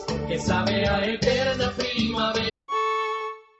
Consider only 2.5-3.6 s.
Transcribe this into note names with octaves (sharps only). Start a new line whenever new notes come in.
A4 C#6